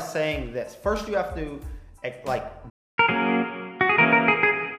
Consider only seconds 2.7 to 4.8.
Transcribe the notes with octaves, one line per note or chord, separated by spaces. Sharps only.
A#4
F#3 A#3 C#4 G#4
F#4
G#4
E3 A#3 C#4 A#4
A#4
G#4
G#4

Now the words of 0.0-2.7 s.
saying this. First, you have to like